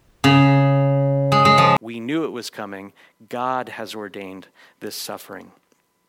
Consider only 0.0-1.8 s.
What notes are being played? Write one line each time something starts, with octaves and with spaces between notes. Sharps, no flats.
C#3
G#3
G#3
F3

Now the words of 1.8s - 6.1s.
We knew it was coming. God has ordained this suffering.